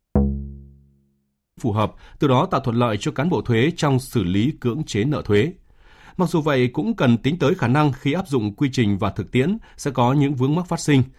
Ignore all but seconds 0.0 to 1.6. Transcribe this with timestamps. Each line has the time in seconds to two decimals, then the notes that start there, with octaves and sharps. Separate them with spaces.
0.16 C#2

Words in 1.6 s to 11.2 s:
phù hợp, từ đó tạo thuận lợi cho cán bộ thuế trong xử lý cưỡng chế nợ thuế. Mặc dù vậy cũng cần tính tới khả năng khi áp dụng quy trình và thực tiễn sẽ có những vướng mắc phát sinh,